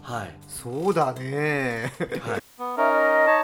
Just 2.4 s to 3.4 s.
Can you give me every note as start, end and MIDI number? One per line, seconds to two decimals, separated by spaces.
2.59 2.75 59
2.77 3.26 61
2.77 3.26 63
2.77 3.26 70
2.77 2.90 76
2.93 3.37 75
3.26 3.41 63
3.26 3.41 73
3.26 3.41 81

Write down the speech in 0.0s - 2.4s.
はい。そうだね。はい。